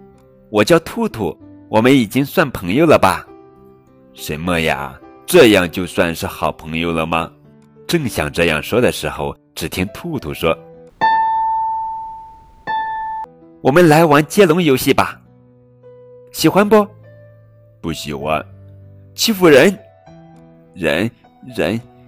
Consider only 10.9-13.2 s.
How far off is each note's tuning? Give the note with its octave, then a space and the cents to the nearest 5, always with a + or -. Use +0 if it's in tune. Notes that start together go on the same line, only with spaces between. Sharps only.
A5 +20
A5 +5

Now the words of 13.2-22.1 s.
：“我们来玩接龙游戏吧，喜欢不？不喜欢，欺负人，人，人，